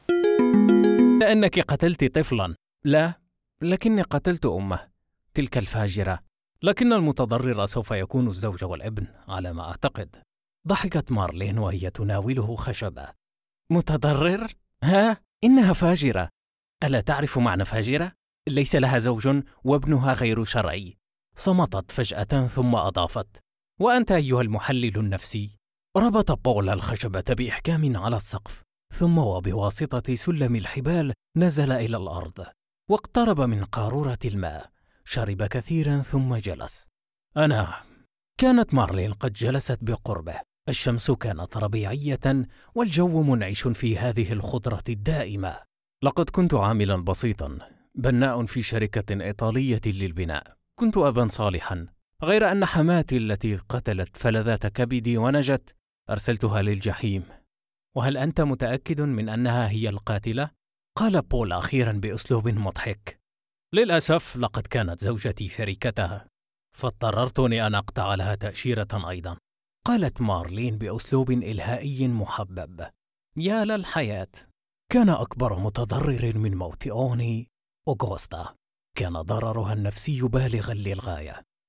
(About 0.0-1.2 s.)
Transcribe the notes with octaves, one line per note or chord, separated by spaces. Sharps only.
F4
G#4
B3
G#3
F4
G#4
B3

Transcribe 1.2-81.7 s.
أنك قتلت طفلا. لا لكني قتلت أمه. تلك الفاجرة. لكن المتضرر سوف يكون الزوج والابن على ما أعتقد. ضحكت مارلين وهي تناوله خشبة. متضرر؟ ها؟ إنها فاجرة. ألا تعرف معنى فاجرة؟ ليس لها زوج وابنها غير شرعي. صمتت فجأة ثم أضافت وأنت أيها المحلل النفسي. ربط بول الخشبة بإحكام على السقف ثم وبواسطة سلم الحبال نزل إلى الأرض واقترب من قارورة الماء شرب كثيرا ثم جلس. أنا كانت مارلين قد جلست بقربه الشمس كانت ربيعية والجو منعش في هذه الخضرة الدائمة. لقد كنت عاملا بسيطا بناء في شركة إيطالية للبناء. كنت أبا صالحا غير أن حماتي التي قتلت فلذات كبدي ونجت أرسلتها للجحيم. وهل أنت متأكد من أنها هي القاتلة؟ قال بول أخيرا بأسلوب مضحك. للأسف لقد كانت زوجتي شريكتها. فاضطررتني أن أقطع لها تأشيرة أيضا. قالت مارلين بأسلوب إلهائي محبب. يا للحياة. كان أكبر متضرر من موت أوني أوغوستا. كان ضررها النفسي بالغا للغاية.